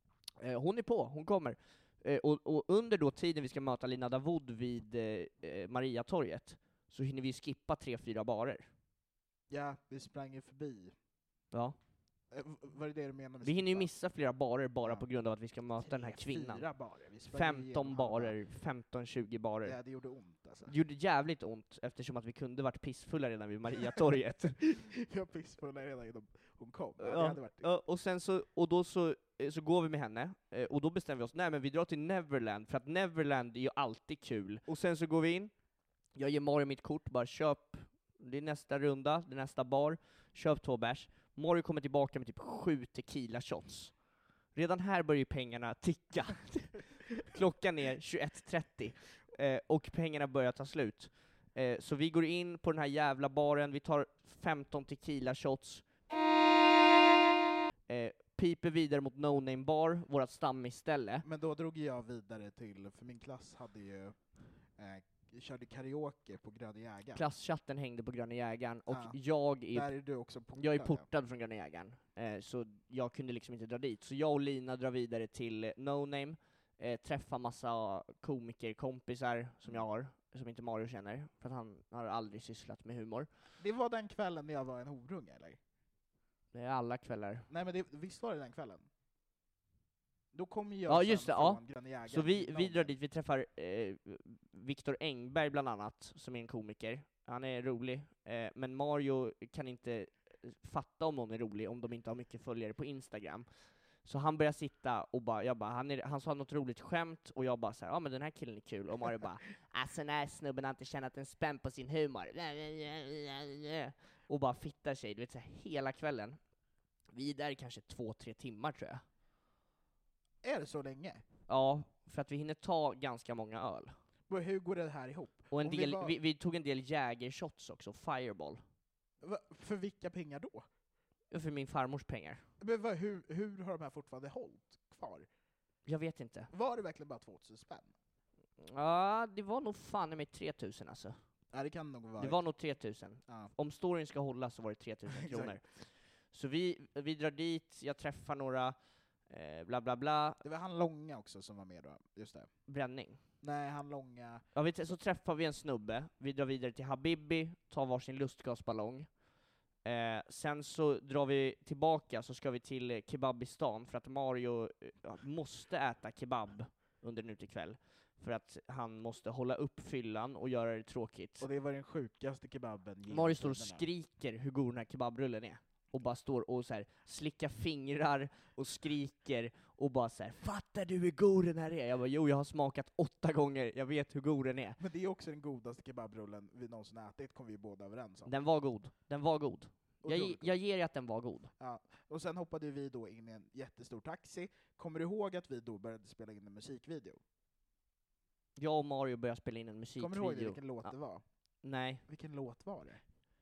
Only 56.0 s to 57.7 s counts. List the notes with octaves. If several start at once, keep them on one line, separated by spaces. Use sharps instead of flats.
D#4 F4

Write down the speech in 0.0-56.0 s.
Eh, hon är på, hon kommer. Eh, och, och under då tiden vi ska möta Lina Davoud vid eh, eh, Mariatorget, så hinner vi skippa tre, fyra barer. Ja, vi sprang ju förbi. Ja. Eh, Var det det du menade med Vi hinner ju missa flera barer bara Ja. på grund av att vi ska möta den här Tre, kvinnan. Fyra barer. Vi sprang ju 15 igenom barer, 15-20 barer. Ja, det gjorde ont alltså. Det gjorde jävligt ont eftersom att vi kunde varit pissfulla redan vid Mariatorget. Vi var pissfulla redan innan hon kom. Ja, Ja, och sen så, och då så, så går vi med henne, eh, och då bestämmer vi oss, nej men vi drar till Neverland, för att Neverland är ju alltid kul. Och sen så går vi in, jag ger Mario mitt kort, bara köp, det är nästa runda, det är nästa bar, köp två bärs. Mario kommer tillbaka med typ sju tequila shots. Redan här börjar ju pengarna ticka. Klockan är 21.30, eh, och pengarna börjar ta slut. Eh, så vi går in på den här jävla baren, vi tar 15 tequila shots,